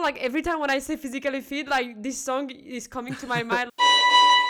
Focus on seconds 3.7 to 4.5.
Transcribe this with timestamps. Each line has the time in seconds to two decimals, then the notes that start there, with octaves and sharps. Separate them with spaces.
3.80 B5
4.11 B5